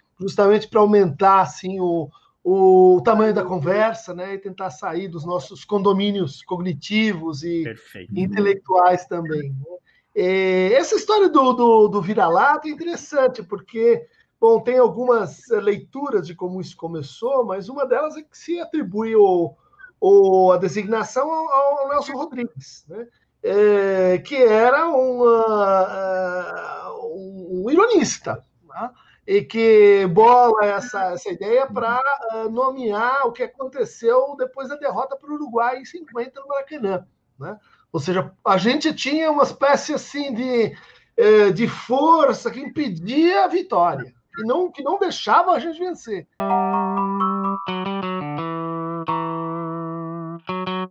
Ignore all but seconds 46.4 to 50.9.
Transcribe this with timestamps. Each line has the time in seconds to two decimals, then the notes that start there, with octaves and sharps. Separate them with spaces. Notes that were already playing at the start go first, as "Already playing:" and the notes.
Already playing: G3 E5 G5
46.50 F#5 A#5
46.73 A#5 C#6
46.97 B5 D6
47.20 C#6 E6
47.44 B5 D6
47.68 F#3
47.86 G3
48.03 F#3
48.21 D3
48.38 E3
49.08 E3 A#5 C#6
50.49 F#3
50.67 F#3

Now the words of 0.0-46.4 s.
justamente para aumentar assim o, o tamanho da conversa, né? E tentar sair dos nossos condomínios cognitivos e Perfeito. intelectuais também. Né? É, essa história do, do, do vira-lata é interessante, porque Bom, tem algumas eh, leituras de como isso começou, mas uma delas é que se atribui o, o a designação ao, ao Nelson Rodrigues, né? É, que era uma, uh, um ironista, né? e que bola essa, essa ideia para uh, nomear o que aconteceu depois da derrota para o Uruguai em 50 no Maracanã. Né? Ou seja, a gente tinha uma espécie assim de, uh, de força que impedia a vitória que não, que não a gente vencer.